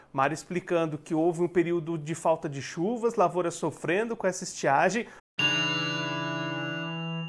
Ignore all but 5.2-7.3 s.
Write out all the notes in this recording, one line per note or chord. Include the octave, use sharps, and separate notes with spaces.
C#3 E3 D4 D#4 F7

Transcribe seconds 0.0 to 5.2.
Mário explicando que houve um período de falta de chuvas, lavouras sofrendo com essa estiagem.